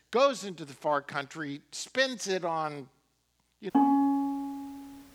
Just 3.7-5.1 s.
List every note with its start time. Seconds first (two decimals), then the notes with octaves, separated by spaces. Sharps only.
3.75 C#4